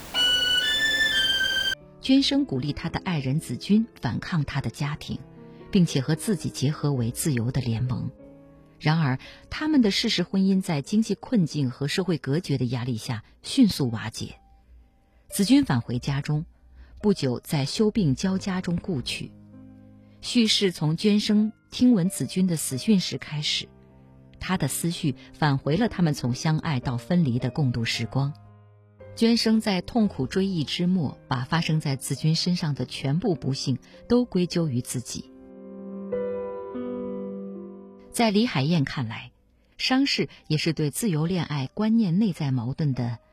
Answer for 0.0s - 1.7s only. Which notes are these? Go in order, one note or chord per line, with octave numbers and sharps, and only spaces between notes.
F#6
A6
G6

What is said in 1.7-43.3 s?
娟生鼓励他的爱人子君反抗他的家庭，并且和自己结合为自由的联盟。然而，他们的事实婚姻在经济困境和社会隔绝的压力下迅速瓦解。子君返回家中，不久在休病交加中故去。叙事从娟生听闻子君的死讯时开始。他的思绪返回了他们从相爱到分离的共度时光。娟生在痛苦追忆之末，把发生在子君身上的全部不幸都归咎于自己。在李海燕看来，伤势也是对自由恋爱观念内在矛盾的